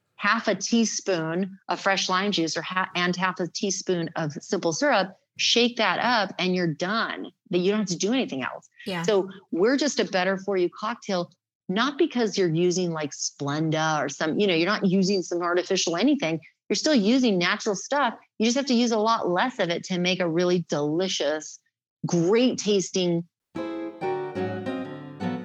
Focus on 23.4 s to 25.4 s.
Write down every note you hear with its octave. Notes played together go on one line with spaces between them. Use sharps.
A3 E4 G#4 C5
D3 F#4 A#4 D5 G5
G#2 F#3 C#4 F#4
C4 D#5 F5
D3
F3 F#3 B3 A4 F#5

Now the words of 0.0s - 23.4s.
half a teaspoon of fresh lime juice or ha- and half a teaspoon of simple syrup shake that up and you're done that you don't have to do anything else. Yeah. so we're just a better for you cocktail not because you're using like splenda or some you know you're not using some artificial anything. You're still using natural stuff. You just have to use a lot less of it to make a really delicious great tasting